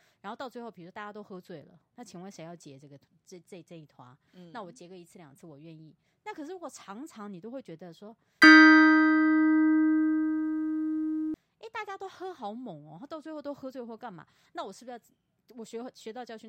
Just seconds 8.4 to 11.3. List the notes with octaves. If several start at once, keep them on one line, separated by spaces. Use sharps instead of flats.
D#4 D#6 G6 B6